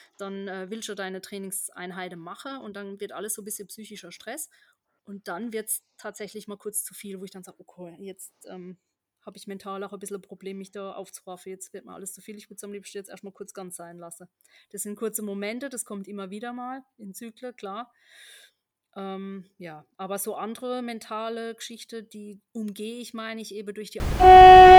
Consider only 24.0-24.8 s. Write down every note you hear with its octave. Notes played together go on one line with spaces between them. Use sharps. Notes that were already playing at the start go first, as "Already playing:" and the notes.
F#4